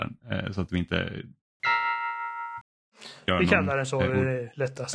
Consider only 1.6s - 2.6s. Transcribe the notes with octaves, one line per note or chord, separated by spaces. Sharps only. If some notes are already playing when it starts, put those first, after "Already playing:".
A#5 E6 F6 B6 C7